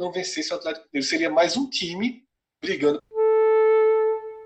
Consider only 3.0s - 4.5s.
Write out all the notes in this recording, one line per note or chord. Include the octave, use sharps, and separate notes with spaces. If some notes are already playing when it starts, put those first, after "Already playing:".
A4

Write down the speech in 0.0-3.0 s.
não vencesse o Atlético Mineiro. Seria mais um time brigando